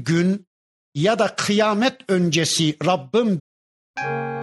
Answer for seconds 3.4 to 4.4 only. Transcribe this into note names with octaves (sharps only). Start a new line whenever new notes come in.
C#3 A#3 G5 G#5